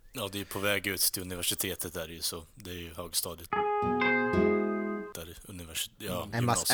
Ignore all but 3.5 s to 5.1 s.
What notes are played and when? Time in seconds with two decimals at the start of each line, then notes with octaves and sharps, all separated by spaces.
3.53 G#4
3.82 B2
4.01 C5
4.33 G#3 E4 F#4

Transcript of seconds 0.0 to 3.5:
Ja, det är på väg ut till universitetet där ju, så det är ju högstadiet